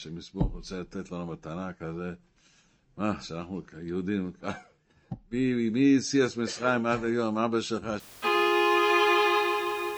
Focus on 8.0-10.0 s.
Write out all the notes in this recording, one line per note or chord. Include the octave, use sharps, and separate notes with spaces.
F4 G#4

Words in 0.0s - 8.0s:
שמסמוך רוצה לתת לנו מתנה כזה, מה, שאנחנו יהודים, מי הציאס מצרים עד היום, אבא שלך